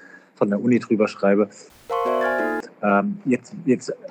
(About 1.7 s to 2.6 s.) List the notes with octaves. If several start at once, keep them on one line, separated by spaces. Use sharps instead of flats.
A#4 C5 F5 A5 C6 C#6
B3 F#4 C5 D5 E5
G#5 F6 G#6 A6
A#3 D#4 F4 A4